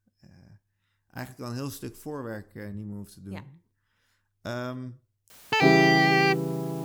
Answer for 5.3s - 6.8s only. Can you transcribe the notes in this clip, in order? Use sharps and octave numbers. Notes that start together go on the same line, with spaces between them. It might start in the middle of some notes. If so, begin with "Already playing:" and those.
A4
C#3 E3 G3 G4